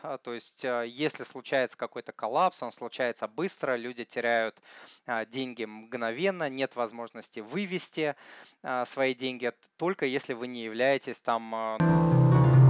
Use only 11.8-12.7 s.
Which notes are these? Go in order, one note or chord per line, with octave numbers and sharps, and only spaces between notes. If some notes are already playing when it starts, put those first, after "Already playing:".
Already playing: E3 C4 D4
D2
C3
D2 F#4
F4
C3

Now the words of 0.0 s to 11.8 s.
А, то есть, а, если случается какой-то коллапс, он случается быстро, люди теряют а, деньги мгновенно, нет возможности вывести свои деньги, только если вы не являетесь там,